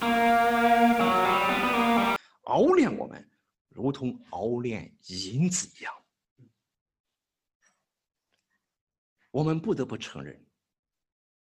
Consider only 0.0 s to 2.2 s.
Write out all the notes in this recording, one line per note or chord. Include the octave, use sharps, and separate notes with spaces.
A#3
F#3
G3
B3
B3
A#3
G3